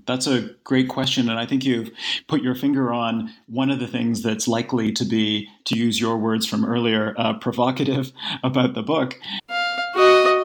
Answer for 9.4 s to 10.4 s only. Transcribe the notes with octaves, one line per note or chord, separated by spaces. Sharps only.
F5
F#4 D#5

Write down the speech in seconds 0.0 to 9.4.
that's a great question. And I think you've put your finger on one of the things that's likely to be, to use your words from earlier, uh, provocative about the book,